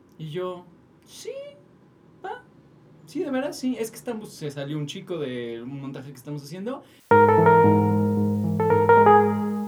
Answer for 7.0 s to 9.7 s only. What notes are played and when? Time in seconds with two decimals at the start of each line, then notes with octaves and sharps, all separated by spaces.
7.11 G#2 A#4
7.29 A4
7.38 E3
7.46 A#4
7.64 G#2
7.91 G#3
8.17 G#2
8.44 E3
8.60 A4
8.70 G#2 A#4
8.89 A#4
8.97 G#3
9.06 G#4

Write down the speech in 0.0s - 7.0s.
Y yo, sí, va. Sí, de veras, sí. Es que estamos, se salió un chico de un montaje que estamos haciendo